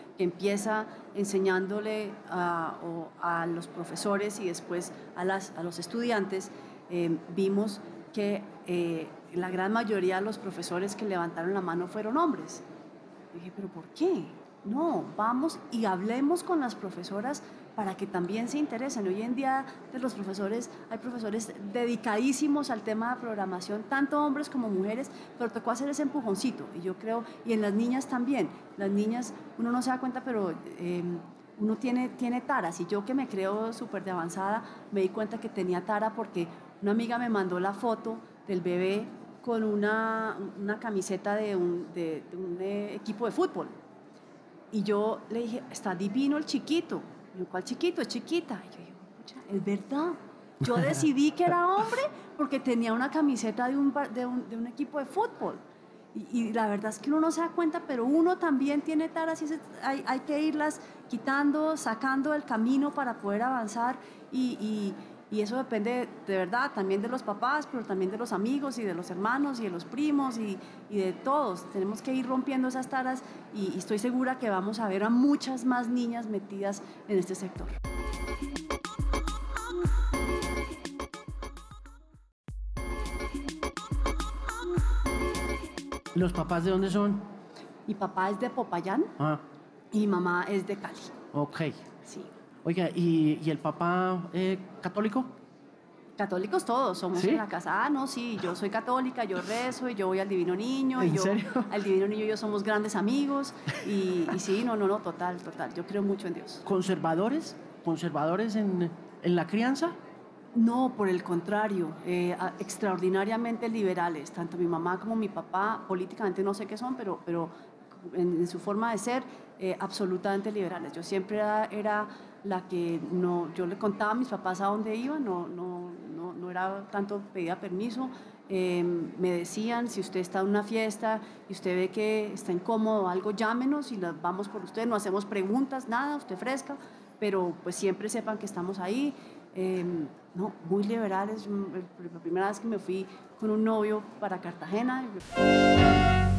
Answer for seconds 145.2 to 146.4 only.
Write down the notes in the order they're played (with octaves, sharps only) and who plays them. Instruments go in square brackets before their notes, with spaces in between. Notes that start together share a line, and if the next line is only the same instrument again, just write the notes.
[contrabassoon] G1 [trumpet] C5 [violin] F5
[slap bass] F#1 D#2 [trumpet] F#4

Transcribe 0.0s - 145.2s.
que empieza enseñándole a, los profesores y después a, los estudiantes, eh, vimos que eh, la gran mayoría de los profesores que levantaron la mano fueron hombres. dije, pero ¿por qué? No, vamos y hablemos con las profesoras para que también se interesen. Hoy en día de los profesores hay profesores dedicadísimos al tema de programación, tanto hombres como mujeres, pero tocó hacer ese empujoncito. Y yo creo, y en las niñas también, las niñas, uno no se da cuenta, pero em, uno tiene, tiene taras. Y yo que me creo súper de avanzada, me di cuenta que tenía tara porque una amiga me mandó la foto del bebé con una, una camiseta de un, de, un eh, equipo de fútbol. Y yo le dije, está divino el chiquito. Y ¿cuál chiquito? Es chiquita. Y yo digo, es verdad. Yo decidí que era hombre porque tenía una camiseta de un, de un, de un equipo de fútbol. Y, la verdad es que uno no se da cuenta, pero uno también tiene taras y hay, hay que irlas quitando, sacando del camino para poder avanzar. y, y eso depende de verdad también de los papás, pero también de los amigos y de los hermanos y de los primos y, y de todos. Tenemos que ir rompiendo esas taras y, estoy segura que vamos a ver a muchas más niñas metidas en este sector. ¿Los papás de dónde son? Mi papá es de Popayán ah. y mi mamá es de Cali. Ok. Sí. Oiga, ¿y, el papá eh, católico? Católicos todos, somos en la casa. Ah, no, sí, yo soy católica, yo rezo y yo voy al Divino Niño. ¿En y yo, serio? Al Divino Niño y yo somos grandes amigos. Y, sí, no, no, no, total, total. Yo creo mucho en Dios. ¿Conservadores? ¿Conservadores en, la crianza? No, por el contrario, eh, extraordinariamente liberales. Tanto mi mamá como mi papá, políticamente no sé qué son, pero, pero en, su forma de ser, eh, absolutamente liberales. Yo siempre era la que no, yo le contaba a mis papás a dónde iba, no, no, no, no era tanto pedía permiso. Em, me decían, si usted está en una fiesta y usted ve que está incómodo algo, llámenos y vamos por usted, no hacemos preguntas, nada, usted fresca, pero pues siempre sepan que estamos ahí. Em, no, muy liberales. La primera vez que me fui con un novio para Cartagena,